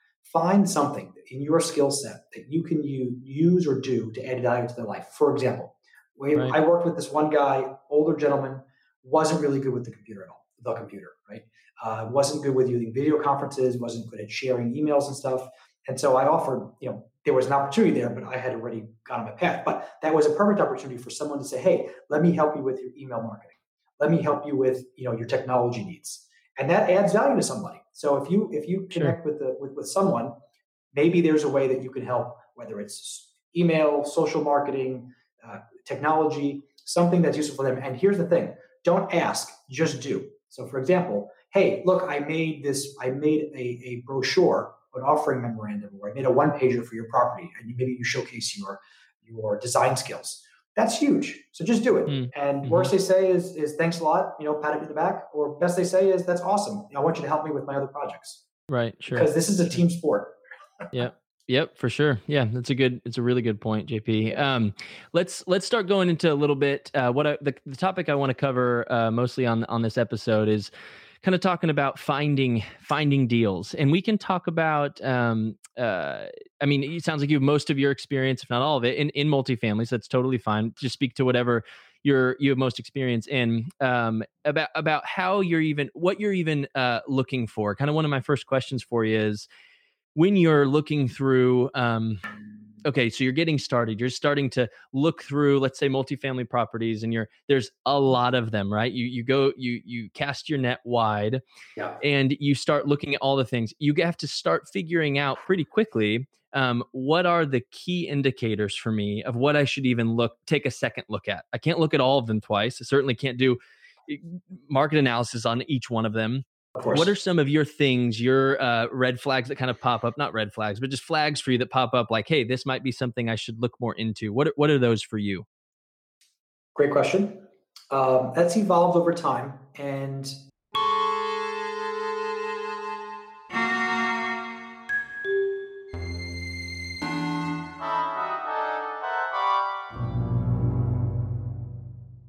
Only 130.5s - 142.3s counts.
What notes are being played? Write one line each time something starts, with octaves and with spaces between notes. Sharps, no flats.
G#3 A4 A5 C#6
A#3 F#4
G#6
G4
F2 C7
E2 D4
C#4 D#4 E4 A4 D#5 B5
G3 D#4 F#4 E5 D#6
D4 D#4 A4 D#5 F#5 G#5
A#4 C5 E5 F#5 A5
G4 D5 F5 B5 C#6 D6
A#1 G2 B2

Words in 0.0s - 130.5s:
Find something in your skill set that you can use or do to add value to their life. For example, we, right. I worked with this one guy, older gentleman, wasn't really good with the computer at all. The computer, right? Uh, wasn't good with using video conferences. Wasn't good at sharing emails and stuff. And so I offered, you know, there was an opportunity there, but I had already gone on my path. But that was a perfect opportunity for someone to say, "Hey, let me help you with your email marketing. Let me help you with, you know, your technology needs." And that adds value to somebody. So if you if you connect sure. with the with, with someone, maybe there's a way that you can help, whether it's email, social marketing, uh, technology, something that's useful for them. And here's the thing don't ask, just do. So, for example, hey, look, I made this, I made a, a brochure, an offering memorandum, or I made a one pager for your property, and maybe you showcase your your design skills. That's huge. So just do it. Mm. And mm-hmm. worst they say is is thanks a lot, you know, pat it in the back. Or best they say is that's awesome. I want you to help me with my other projects. Right. Sure. Because this is a team sport. yeah. Yep, for sure. Yeah, that's a good. It's a really good point, JP. Um, let's let's start going into a little bit. Uh, what I, the the topic I want to cover uh, mostly on on this episode is kind of talking about finding finding deals, and we can talk about. Um, uh, I mean, it sounds like you have most of your experience, if not all of it, in in multifamily. So that's totally fine. Just speak to whatever you're you have most experience in. Um, about about how you're even what you're even uh, looking for. Kind of one of my first questions for you is when you're looking through um, okay so you're getting started you're starting to look through let's say multifamily properties and you're there's a lot of them right? You you go you you cast your net wide yeah. and you start looking at all the things. You have to start figuring out pretty quickly um, what are the key indicators for me of what i should even look take a second look at. I can't look at all of them twice. I certainly can't do eh, market analysis on each one of them what are some of your things, your uh, red flags that kind of pop up? Not red flags, but just flags for you that pop up. Like, hey, this might be something I should look more into. What What are those for you? Great question. Um, that's evolved over time, and